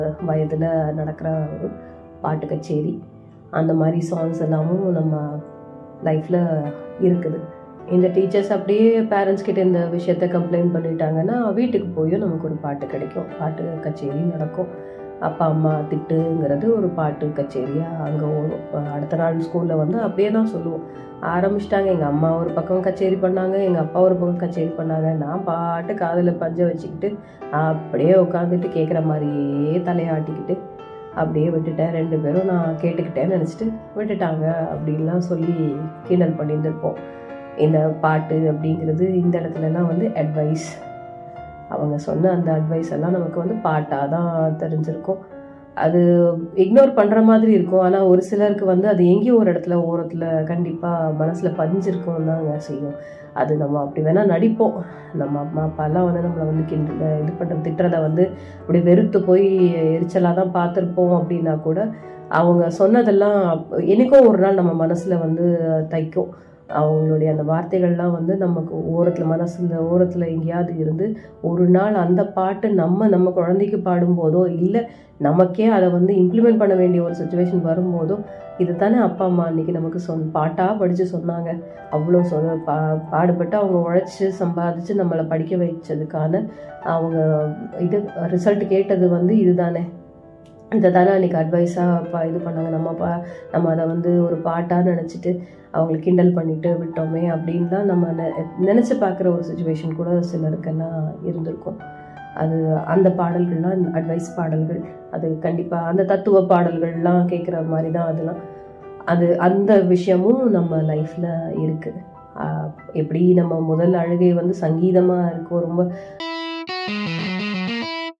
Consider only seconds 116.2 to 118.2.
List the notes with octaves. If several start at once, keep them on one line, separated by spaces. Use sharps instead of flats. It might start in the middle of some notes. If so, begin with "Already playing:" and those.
Already playing: E4
F#4
G#3
E3
G#3
F#3
G#3
F#3
A#3
E4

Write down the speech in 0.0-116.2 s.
வயதில் நடக்கிற ஒரு பாட்டு கச்சேரி. அந்த மாதிரி சாங்ஸ் எல்லாமும் நம்ம லைஃப்பில் இருக்குது. இந்த டீச்சர்ஸ் அப்படியே பேரண்ட்ஸ் கிட்ட இந்த விஷயத்த கம்ப்ளைண்ட் பண்ணிட்டாங்கன்னா வீட்டுக்கு போயும் நமக்கு ஒரு பாட்டு கிடைக்கும். பாட்டு கச்சேரி நடக்கும். அப்பா அம்மா திட்டுங்கிறது ஒரு பாட்டு கச்சேரியாக அங்கே ஓடும் அடுத்த நாள் ஸ்கூலில் வந்து அப்படியே தான் சொல்லுவோம். ஆரம்பிச்சிட்டாங்க. எங்கள் அம்மா ஒரு பக்கம் கச்சேரி பண்ணாங்க எங்கள் அப்பா ஒரு பக்கம் கச்சேரி பண்ணாங்க. நான் பாட்டு காதில் பஞ்சை வச்சுக்கிட்டு அப்படியே உட்காந்துட்டு கேட்குற மாதிரியே தலையாட்டிக்கிட்டு அப்படியே விட்டுட்டேன். ரெண்டு பேரும் நான் கேட்டுக்கிட்டேன்னு நினச்சிட்டு விட்டுட்டாங்க அப்படின்லாம் சொல்லி கிண்டல் பண்ணியிருந்துருப்போம். இந்த பாட்டு அப்படிங்கிறது இந்த இடத்துலலாம் வந்து அட்வைஸ் அவங்க சொன்ன அந்த அட்வைஸ் எல்லாம் நமக்கு வந்து பாட்டாக தான் தெரிஞ்சிருக்கும். அது இக்னோர் பண்ணுற மாதிரி இருக்கும். ஆனால் ஒரு சிலருக்கு வந்து அது எங்கேயோ ஒரு இடத்துல ஓரத்தில் கண்டிப்பாக மனசில் பதிஞ்சிருக்கும் தாங்க செய்யும். அது நம்ம அப்படி வேணால் நடிப்போம். நம்ம அம்மா அப்பாலாம் வந்து நம்மளை வந்து கிண்ட இது பண்ணுற திட்டுறத வந்து அப்படி வெறுத்து போய் எரிச்சலாக தான் பார்த்துருப்போம் அப்படின்னா கூட அவங்க சொன்னதெல்லாம் என்னைக்கோ ஒரு நாள் நம்ம மனசில் வந்து தைக்கும். அவங்களுடைய அந்த வார்த்தைகள்லாம் வந்து நமக்கு ஓரத்தில் மனசில் ஓரத்தில் எங்கேயாவது இருந்து ஒரு நாள் அந்த பாட்டு நம்ம நம்ம குழந்தைக்கு பாடும்போதோ இல்லை நமக்கே அதை வந்து இம்ப்ளிமெண்ட் பண்ண வேண்டிய ஒரு சுச்சுவேஷன் வரும்போதோ இது தானே அப்பா அம்மா அன்றைக்கி நமக்கு சொன் பாட்டாக படித்து சொன்னாங்க. அவ்வளோ சொ பா பாடுபட்டு அவங்க உழைச்சி சம்பாதிச்சு நம்மளை படிக்க வைச்சதுக்கான அவங்க இது ரிசல்ட் கேட்டது வந்து இதுதானே. இதை தானே அன்றைக்கி அட்வைஸாக இது பண்ணாங்க. நம்ம பா நம்ம அதை வந்து ஒரு பாட்டாக நினச்சிட்டு அவங்கள கிண்டல் பண்ணிட்டு விட்டோமே அப்படின்னு தான் நம்ம நெ நினச்சி பார்க்குற ஒரு சுச்சுவேஷன் கூட சிலருக்கெல்லாம் இருந்திருக்கும். அது அந்த பாடல்கள்லாம் அட்வைஸ் பாடல்கள் அது கண்டிப்பாக அந்த தத்துவ பாடல்கள்லாம் கேட்குற மாதிரி தான் அதெல்லாம். அது அந்த விஷயமும் நம்ம லைஃப்பில் இருக்குது. எப்படி நம்ம முதல் அழுகை வந்து சங்கீதமாக இருக்கோ ரொம்ப